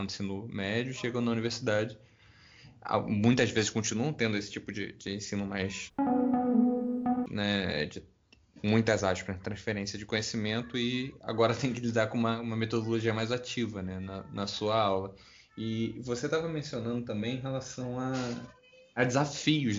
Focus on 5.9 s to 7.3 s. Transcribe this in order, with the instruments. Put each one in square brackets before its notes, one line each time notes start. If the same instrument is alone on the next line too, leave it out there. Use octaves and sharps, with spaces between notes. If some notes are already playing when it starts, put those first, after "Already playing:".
[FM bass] C#4
B3
B3
A3
B3
B3